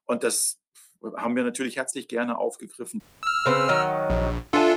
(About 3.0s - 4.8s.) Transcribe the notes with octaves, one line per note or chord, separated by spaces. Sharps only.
E6 F6
C#3 C4 B4
D#3 F#3 D#5
A#1
D4 F4 A4 E5 G#5